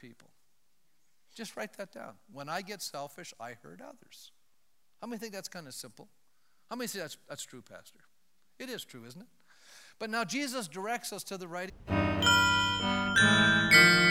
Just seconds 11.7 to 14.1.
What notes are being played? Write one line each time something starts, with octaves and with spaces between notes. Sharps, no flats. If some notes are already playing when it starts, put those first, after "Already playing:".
E2 G2 D#4
B4 F6 G7
G3 B3
A2 E3 G#3 G6 A6
D#3 F3 F6 B6 C#7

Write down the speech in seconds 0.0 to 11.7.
people. Just write that down. When I get selfish, I hurt others. How many think that's kind of simple? How many say that's, that's true, Pastor? It is true, isn't it? But now Jesus directs us to the right